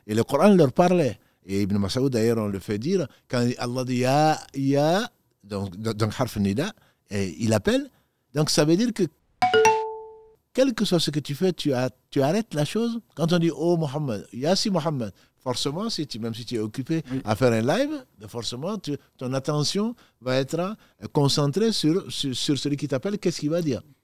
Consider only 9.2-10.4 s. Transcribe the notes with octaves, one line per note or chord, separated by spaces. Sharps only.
F#5
A4
A5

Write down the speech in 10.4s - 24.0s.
quel que soit ce que tu fais, tu, as, tu arrêtes la chose. Quand on dit Oh Mohammed, Ya si Mohammed, forcément, si tu, même si tu es occupé à faire un live, forcément, ton attention va être concentrée sur, sur, celui qui t'appelle, qu'est-ce qu'il va dire.